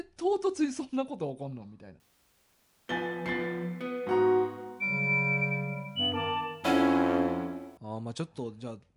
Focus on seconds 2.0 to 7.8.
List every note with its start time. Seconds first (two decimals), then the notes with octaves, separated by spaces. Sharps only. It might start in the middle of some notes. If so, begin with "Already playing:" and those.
2.89 F3 B3 G#5 A6 G7
3.26 F3 B3 A6 C7
3.81 B3
4.07 G#2 F#4 F#5 A#5
4.81 C#3 F#3 G3 D7
5.96 G2 B3 F#7
6.14 D#3 A#4 A5 D6
6.65 F2 C#4 E4 C#5 F#5